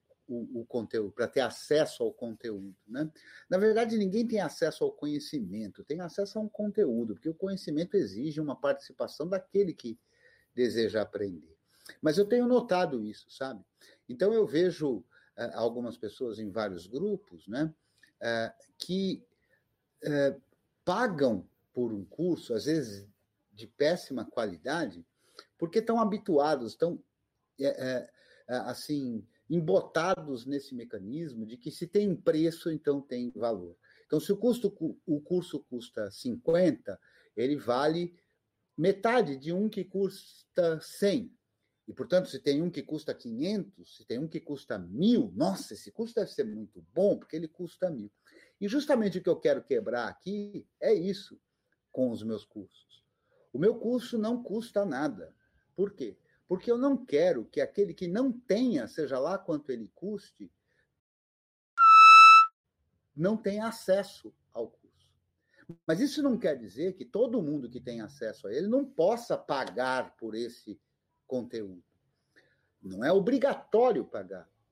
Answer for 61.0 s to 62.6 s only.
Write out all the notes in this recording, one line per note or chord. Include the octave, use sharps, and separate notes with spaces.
E6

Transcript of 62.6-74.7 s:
não tenha acesso ao curso. Mas isso não quer dizer que todo mundo que tem acesso a ele não possa pagar por esse conteúdo. Não é obrigatório pagar,